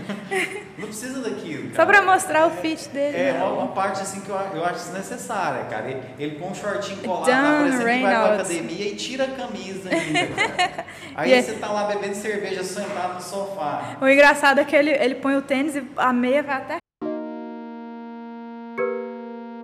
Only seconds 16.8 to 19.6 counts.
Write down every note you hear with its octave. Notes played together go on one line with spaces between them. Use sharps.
A#3 D#4 F#4 D#5 F5
G4 A#4 B4 G#6 C#7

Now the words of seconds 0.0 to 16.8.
Não precisa daquilo, cara. Só pra mostrar o fit dele. É né? uma, parte assim que eu, eu acho desnecessária, cara. Ele, ele com um shortinho colado, John tá parecendo que vai pra academia e tira a camisa ainda. Aí E é- você tá lá bebendo cerveja sentado no sofá. O engraçado é que ele, ele põe o tênis e a meia vai até a